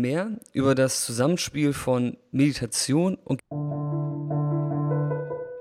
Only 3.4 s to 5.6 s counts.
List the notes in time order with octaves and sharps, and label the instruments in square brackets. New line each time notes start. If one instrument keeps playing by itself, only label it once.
[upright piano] D3
D3
E4
D3
D3
E4
D3
B4
B4
B4